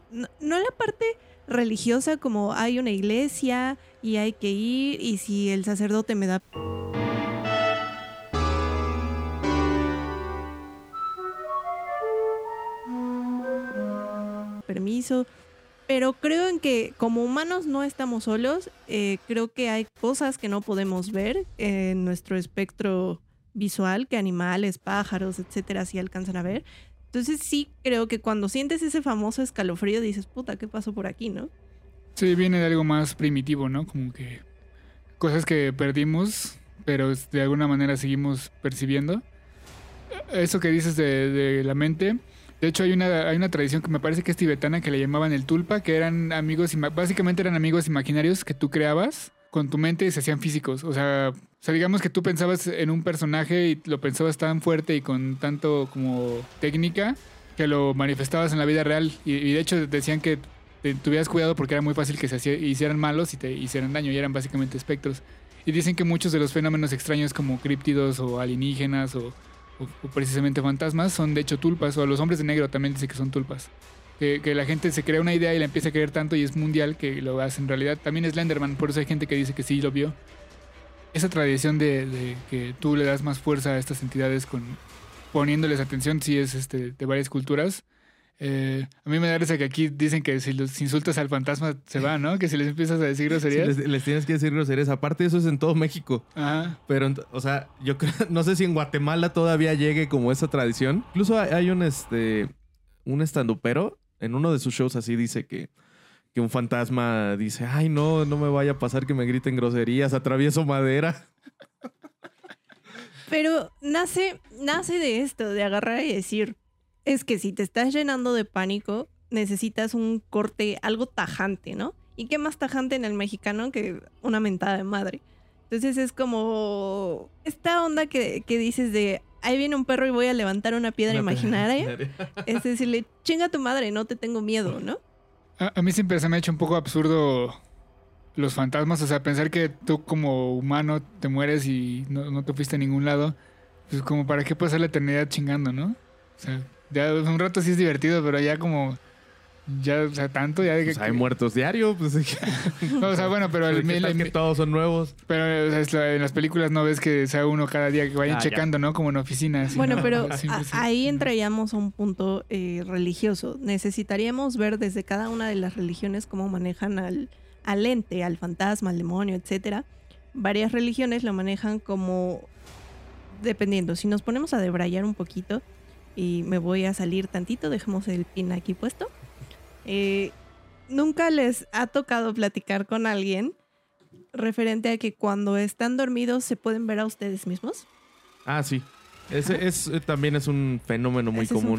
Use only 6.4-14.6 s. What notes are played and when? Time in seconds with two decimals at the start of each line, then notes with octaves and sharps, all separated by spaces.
6.53 F#1 C#6 F7
6.94 A#1 A2 G#3 A#3 D4
7.44 A4 E5 F#5 E6
8.33 D#2 B3 G#4 D6 E6
9.43 D2 D4 F#4 G4 B5
10.93 E6
11.16 F#4
11.33 D#5
11.46 C#6
11.63 F5
11.86 D5
12.01 A4
12.44 A#5
12.85 B3
13.41 C5
13.73 G#3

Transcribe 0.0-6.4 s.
no, no la parte religiosa como hay una iglesia y hay que ir y si el sacerdote me da